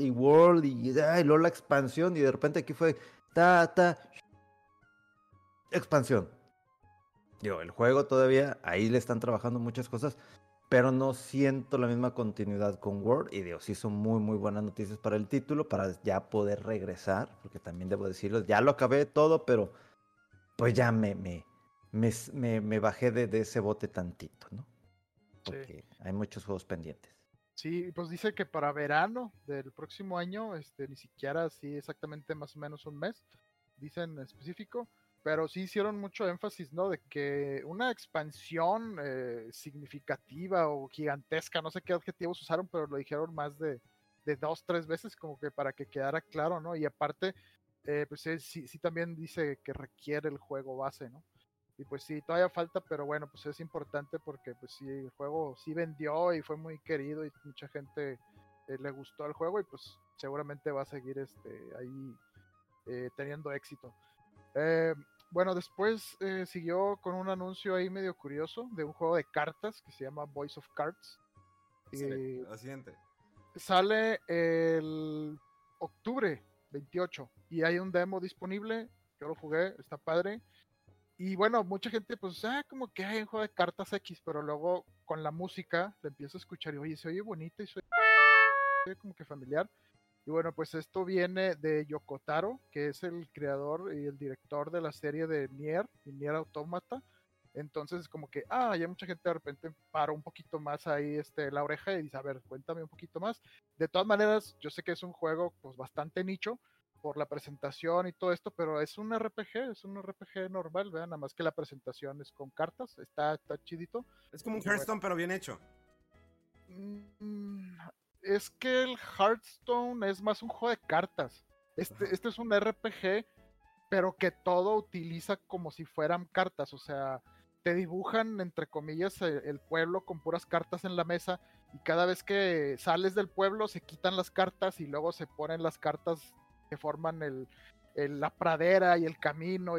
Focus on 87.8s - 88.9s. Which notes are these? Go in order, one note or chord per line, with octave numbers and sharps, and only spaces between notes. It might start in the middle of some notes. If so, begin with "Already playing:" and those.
F5
A4 E5
D5
C#5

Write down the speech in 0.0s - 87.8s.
y World y, ah, y luego la expansión y de repente aquí fue ta, ta, expansión. Digo, el juego todavía, ahí le están trabajando muchas cosas, pero no siento la misma continuidad con World y digo, sí son muy, muy buenas noticias para el título, para ya poder regresar, porque también debo decirlo, ya lo acabé todo, pero pues ya me, me, me, me, me bajé de, de ese bote tantito, ¿no? Porque hay muchos juegos pendientes. Sí, pues dice que para verano del próximo año, este, ni siquiera así exactamente más o menos un mes, dicen en específico, pero sí hicieron mucho énfasis, ¿no? De que una expansión eh, significativa o gigantesca, no sé qué adjetivos usaron, pero lo dijeron más de, dos, tres veces, como que para que quedara claro, ¿no? Y aparte, eh, pues sí, sí, sí también dice que requiere el juego base, ¿no? Y pues sí, todavía falta, pero bueno, pues es importante porque pues sí, el juego sí vendió y fue muy querido y mucha gente eh, le gustó el juego y pues seguramente va a seguir este, ahí eh, teniendo éxito. Eh, bueno, después eh, siguió con un anuncio ahí medio curioso de un juego de cartas que se llama Voice of Cards. Eh, Lo siguiente. sale el octubre 28 y hay un demo disponible. Yo lo jugué, está padre. Y bueno, mucha gente, pues, ah, como que hay un juego de cartas X, pero luego con la música le empiezo a escuchar y oye, se oye bonito y se